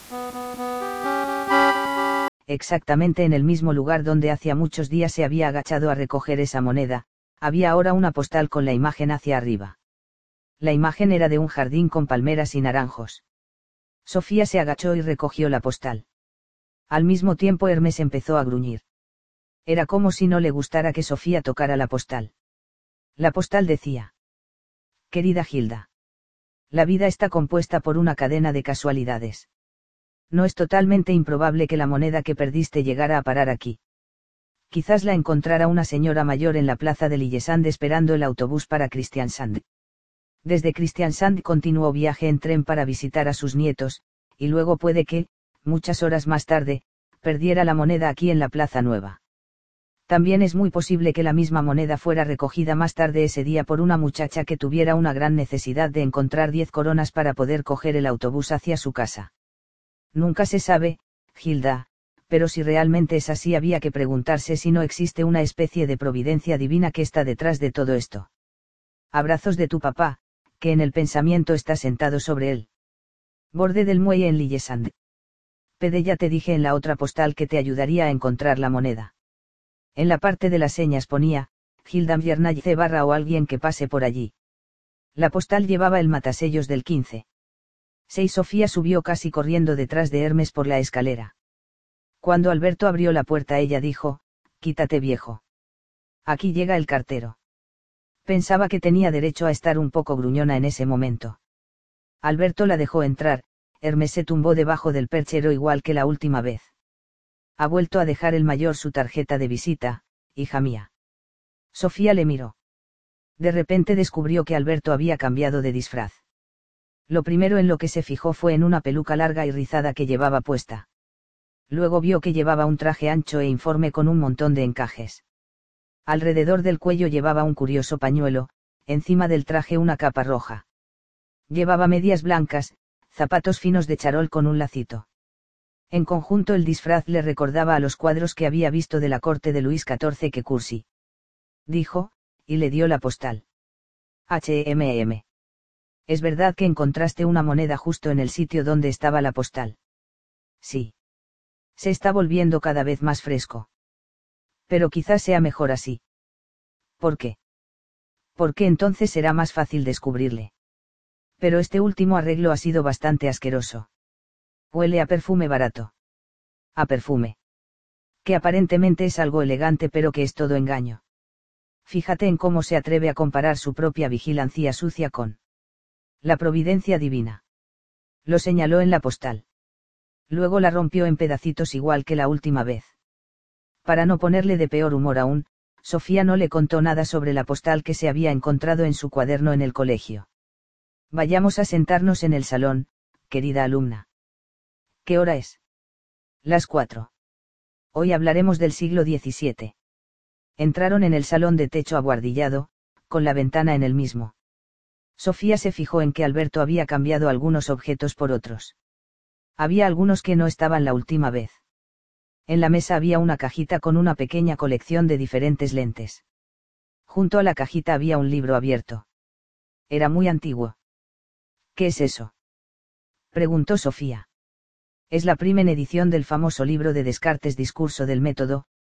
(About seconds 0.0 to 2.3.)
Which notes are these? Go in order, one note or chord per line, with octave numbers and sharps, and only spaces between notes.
B3
B3
B3
G4
C#4
G4
C#4 B5
C#4
G4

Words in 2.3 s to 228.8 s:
exactamente en el mismo lugar donde hacía muchos días se había agachado a recoger esa moneda, había ahora una postal con la imagen hacia arriba. La imagen era de un jardín con palmeras y naranjos. Sofía se agachó y recogió la postal. Al mismo tiempo Hermes empezó a gruñir. Era como si no le gustara que Sofía tocara la postal. La postal decía. Querida Gilda. La vida está compuesta por una cadena de casualidades. No es totalmente improbable que la moneda que perdiste llegara a parar aquí. Quizás la encontrara una señora mayor en la plaza de Lillesand esperando el autobús para Christiansand. Desde Christiansand continuó viaje en tren para visitar a sus nietos, y luego puede que, muchas horas más tarde, perdiera la moneda aquí en la Plaza Nueva. También es muy posible que la misma moneda fuera recogida más tarde ese día por una muchacha que tuviera una gran necesidad de encontrar diez coronas para poder coger el autobús hacia su casa. Nunca se sabe, Gilda, pero si realmente es así había que preguntarse si no existe una especie de providencia divina que está detrás de todo esto. Abrazos de tu papá, que en el pensamiento está sentado sobre él. Borde del muelle en Lillesand. Pede ya te dije en la otra postal que te ayudaría a encontrar la moneda. En la parte de las señas ponía, Gildan Viernayice barra o alguien que pase por allí. La postal llevaba el matasellos del 15. Seis Sofía subió casi corriendo detrás de Hermes por la escalera. Cuando Alberto abrió la puerta ella dijo, quítate viejo. Aquí llega el cartero. Pensaba que tenía derecho a estar un poco gruñona en ese momento. Alberto la dejó entrar, Hermes se tumbó debajo del perchero igual que la última vez. Ha vuelto a dejar el mayor su tarjeta de visita, hija mía. Sofía le miró. De repente descubrió que Alberto había cambiado de disfraz. Lo primero en lo que se fijó fue en una peluca larga y rizada que llevaba puesta. Luego vio que llevaba un traje ancho e informe con un montón de encajes. Alrededor del cuello llevaba un curioso pañuelo, encima del traje una capa roja. Llevaba medias blancas, zapatos finos de charol con un lacito. En conjunto el disfraz le recordaba a los cuadros que había visto de la corte de Luis XIV que Cursi. Dijo, y le dio la postal. HMM. ¿Es verdad que encontraste una moneda justo en el sitio donde estaba la postal? Sí. Se está volviendo cada vez más fresco. Pero quizás sea mejor así. ¿Por qué? Porque entonces será más fácil descubrirle. Pero este último arreglo ha sido bastante asqueroso. Huele a perfume barato. A perfume. Que aparentemente es algo elegante pero que es todo engaño. Fíjate en cómo se atreve a comparar su propia vigilancia sucia con la providencia divina. Lo señaló en la postal. Luego la rompió en pedacitos igual que la última vez. Para no ponerle de peor humor aún, Sofía no le contó nada sobre la postal que se había encontrado en su cuaderno en el colegio. Vayamos a sentarnos en el salón, querida alumna. ¿Qué hora es? Las cuatro. Hoy hablaremos del siglo XVII. Entraron en el salón de techo aguardillado, con la ventana en el mismo. Sofía se fijó en que Alberto había cambiado algunos objetos por otros. Había algunos que no estaban la última vez. En la mesa había una cajita con una pequeña colección de diferentes lentes. Junto a la cajita había un libro abierto. Era muy antiguo. ¿Qué es eso? preguntó Sofía. Es la primera edición del famoso libro de Descartes Discurso del Método,